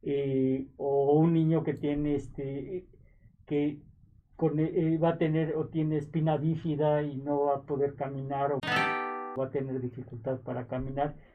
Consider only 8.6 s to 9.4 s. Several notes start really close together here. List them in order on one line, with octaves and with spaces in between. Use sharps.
D#4 B3 A4 G4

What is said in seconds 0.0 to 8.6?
Eh, o un niño que tiene este que eh, va a tener o tiene espina bífida y no va a poder caminar o